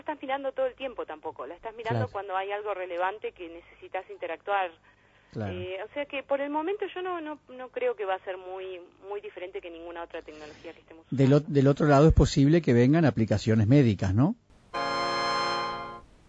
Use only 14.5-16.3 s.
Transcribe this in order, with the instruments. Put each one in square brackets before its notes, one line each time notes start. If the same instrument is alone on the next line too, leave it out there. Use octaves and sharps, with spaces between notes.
[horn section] A#2 C#3 F3 C#4 C6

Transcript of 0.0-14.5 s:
estás mirando todo el tiempo tampoco, la estás mirando Claro. cuando hay algo relevante que necesitas interactuar. Claro. Eh, o sea que por el momento yo no, no, no creo que va a ser muy muy diferente que ninguna otra tecnología que estemos Del, o- del otro lado es posible que vengan aplicaciones médicas, ¿no?